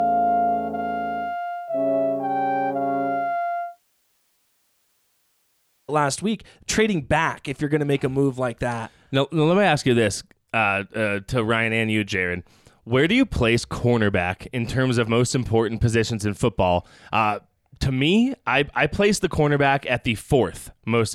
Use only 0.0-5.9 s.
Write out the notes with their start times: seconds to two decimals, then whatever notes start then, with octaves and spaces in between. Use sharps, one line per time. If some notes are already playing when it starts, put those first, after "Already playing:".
Already playing: E2 E3 A3 C#4 F5
0.69 F5
1.70 C#3 G3 C#4 E5
2.20 G5
2.71 F5